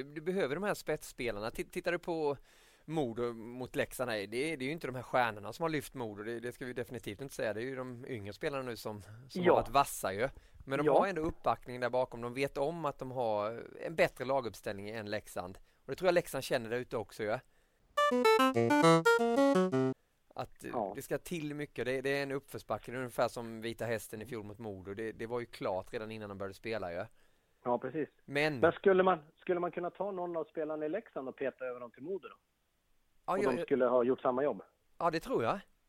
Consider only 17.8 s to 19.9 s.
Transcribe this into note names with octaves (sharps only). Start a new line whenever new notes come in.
D5
B3
A4
C4
A#2
D4
E3
A#4
A#3
C#4
F#3
C3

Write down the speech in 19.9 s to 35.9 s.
Att eh, Ja. det ska till mycket. Det, det är en uppförsbacke, det är ungefär som Vita Hästen i fjol mot Modo. Det, det var ju klart redan innan de började spela ju. Ja, precis. Men, Men skulle man, skulle man kunna ta någon av spelarna i Leksand och peta över dem till Modo då? ja, Och jag, de skulle ha gjort samma jobb? ja, det tror jag.